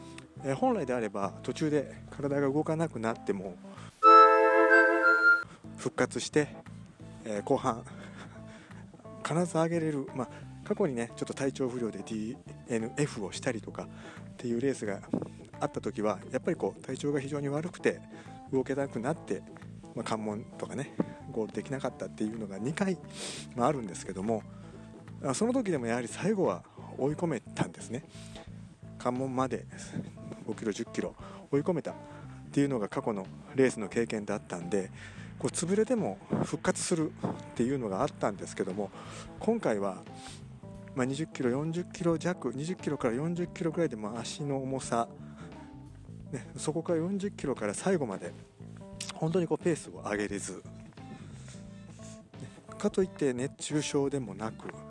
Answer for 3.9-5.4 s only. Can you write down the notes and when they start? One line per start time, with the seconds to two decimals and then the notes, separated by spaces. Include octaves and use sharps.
4.03 E4 A4 C5 E6
4.70 G6
5.03 F6